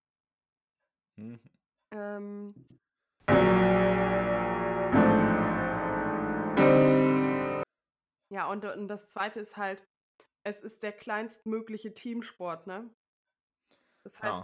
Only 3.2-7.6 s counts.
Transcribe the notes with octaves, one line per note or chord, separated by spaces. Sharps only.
A#1 A#2 F#3
A1 G#2 F3 A3 D4
D3 G3 C4 D#4